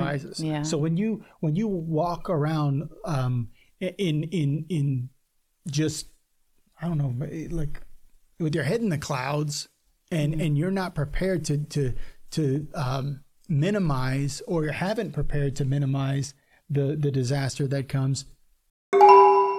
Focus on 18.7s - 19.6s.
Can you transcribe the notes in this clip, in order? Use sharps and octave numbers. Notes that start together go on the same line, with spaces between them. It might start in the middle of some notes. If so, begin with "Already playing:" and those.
G4
G#5
B5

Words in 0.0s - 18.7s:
prizes. yeah. So when you when you walk around um, in in in just I don't know, like with your head in the clouds, and mm-hmm. and you're not prepared to to to um, minimize or you haven't prepared to minimize the the disaster that comes,